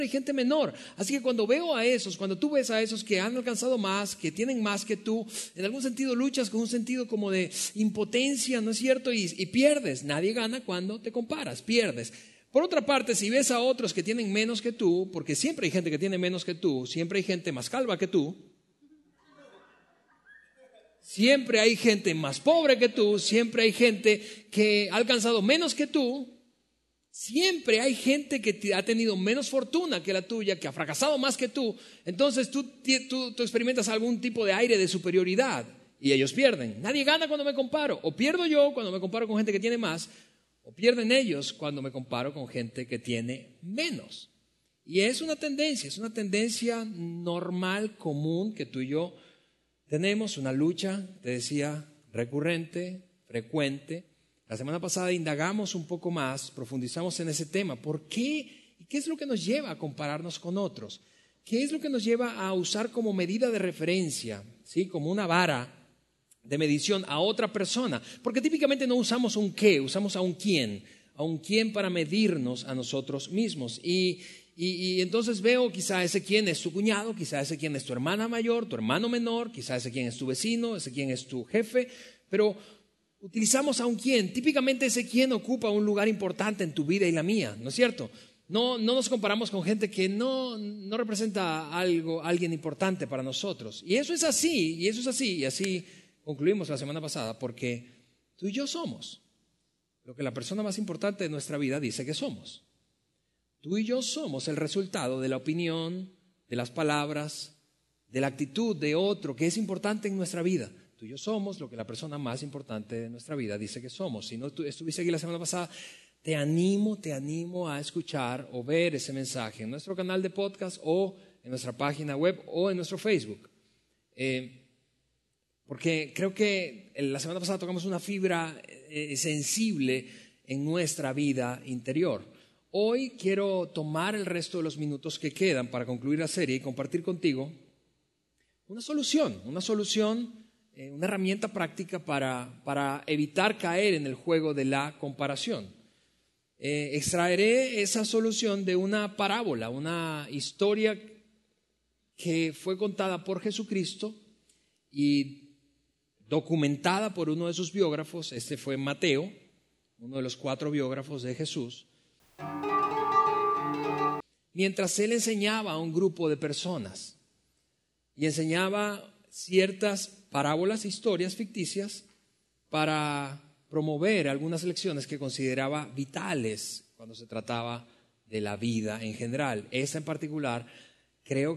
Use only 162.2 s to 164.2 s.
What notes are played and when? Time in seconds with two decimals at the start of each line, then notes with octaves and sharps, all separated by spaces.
162.39 G2 D#3 F#3
162.63 G#4
162.68 E2 B2 G3 G4
162.78 G4
162.83 G#4
162.91 A4
162.96 G3 G#4
162.99 A#2
163.12 G4
163.26 G#2 F3 G#4
163.55 G2 D3 F3
163.74 A4
163.83 F#2 D3 F#3 G#4
163.98 G4